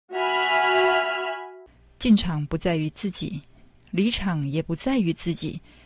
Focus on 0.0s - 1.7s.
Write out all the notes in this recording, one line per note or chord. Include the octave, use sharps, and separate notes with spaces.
F#4 E5 G#5 B5 F6